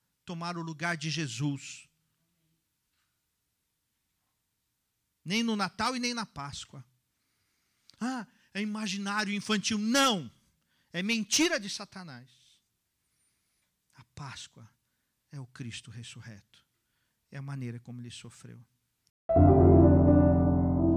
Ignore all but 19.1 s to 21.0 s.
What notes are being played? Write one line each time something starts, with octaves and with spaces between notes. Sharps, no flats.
E5
F1 F2 D3 F5
G4
F4
E4
D4
D4
E4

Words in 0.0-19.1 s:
tomar o lugar de Jesus. Nem no Natal e nem na Páscoa. Ah, é imaginário infantil. Não! É mentira de Satanás. A Páscoa é o Cristo ressurreto. É a maneira como ele sofreu.